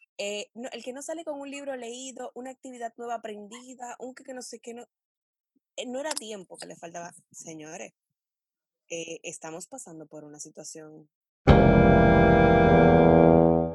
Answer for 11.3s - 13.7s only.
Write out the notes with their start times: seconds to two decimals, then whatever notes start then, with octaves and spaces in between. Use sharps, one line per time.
11.47 F1 C#2 C3 E3 G3 A#3
12.64 E2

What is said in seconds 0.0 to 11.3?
eh, el que no sale con un libro leído, una actividad nueva aprendida, un que, no sé qué, no, eh, no era tiempo que le faltaba. Señores, eh, estamos pasando por una situación